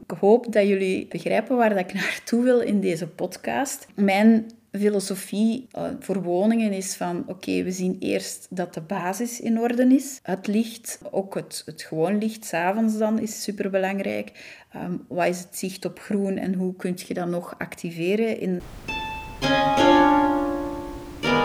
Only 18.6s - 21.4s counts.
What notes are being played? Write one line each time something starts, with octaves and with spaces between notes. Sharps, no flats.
A5
C#4 D#5 G#5 C6
C#4 D4 F4 C#5
G#3 B3 A#4 D5